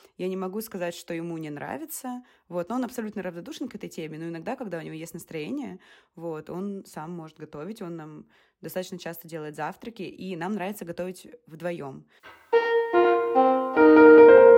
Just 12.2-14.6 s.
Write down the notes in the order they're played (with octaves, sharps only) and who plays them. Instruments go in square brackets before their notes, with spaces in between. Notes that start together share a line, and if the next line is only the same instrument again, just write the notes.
[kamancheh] A#4
[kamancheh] F4 [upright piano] A#4
[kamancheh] C4
[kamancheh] D#4 [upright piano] A#4
[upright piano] A#4
A#4
C5
A#4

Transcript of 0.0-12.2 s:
Я не могу сказать, что ему не нравится, вот, но он абсолютно равнодушен к этой теме, но иногда, когда у него есть настроение, вот, он сам может готовить, он нам достаточно часто делает завтраки, и нам нравится готовить вдвоем.